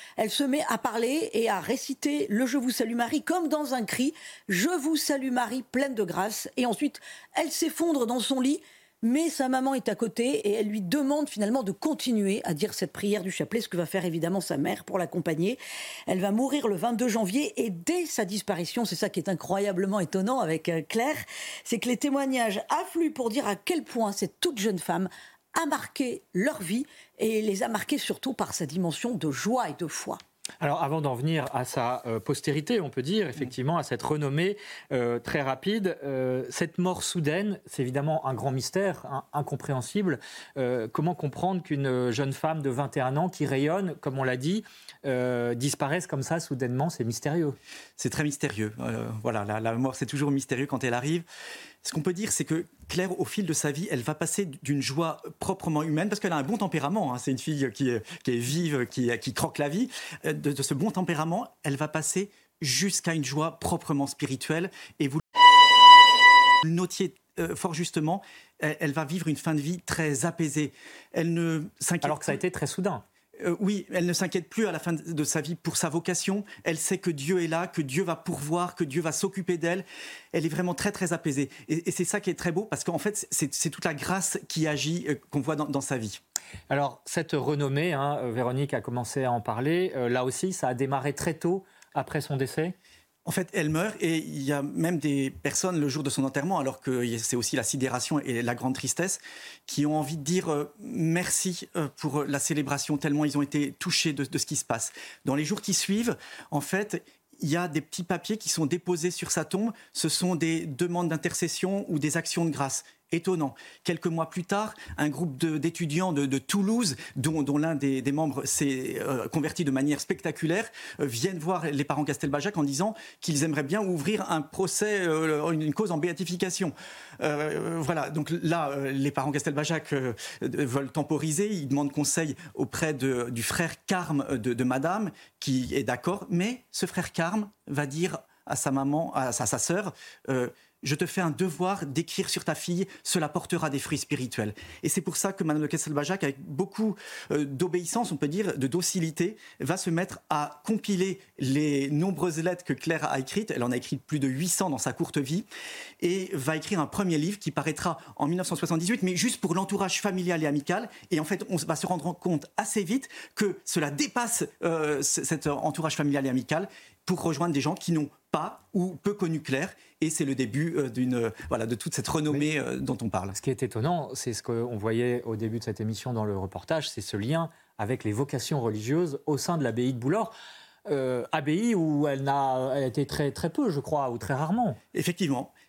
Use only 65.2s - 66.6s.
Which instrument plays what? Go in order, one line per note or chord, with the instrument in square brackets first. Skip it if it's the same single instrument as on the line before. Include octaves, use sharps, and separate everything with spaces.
[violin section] B5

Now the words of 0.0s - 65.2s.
elle se met à parler et à réciter le Je vous salue Marie comme dans un cri. Je vous salue Marie, pleine de grâce. Et ensuite, elle s'effondre dans son lit mais sa maman est à côté et elle lui demande finalement de continuer à dire cette prière du chapelet, ce que va faire évidemment sa mère pour l'accompagner. Elle va mourir le 22 janvier et dès sa disparition, c'est ça qui est incroyablement étonnant avec euh, Claire, c'est que les témoignages affluent pour dire à quel point cette toute jeune femme a marqué leur vie et les a marqués surtout par sa dimension de joie et de foi. Alors avant d'en venir à sa euh, postérité, on peut dire effectivement à cette renommée euh, très rapide, euh, cette mort soudaine, c'est évidemment un grand mystère, incompréhensible. comment comprendre qu'une jeune femme de 21 ans qui rayonne, comme on l'a dit, disparaisse comme ça soudainement? C'est mystérieux. C'est très mystérieux. voilà, la mort c'est toujours mystérieux quand elle arrive. Ce qu'on peut dire, c'est que Claire, au fil de sa vie, elle va passer d'une joie proprement humaine, parce qu'elle a un bon tempérament, hein. c'est une fille qui est, vive, qui, croque la vie, euh, de, ce bon tempérament, elle va passer jusqu'à une joie proprement spirituelle, et vous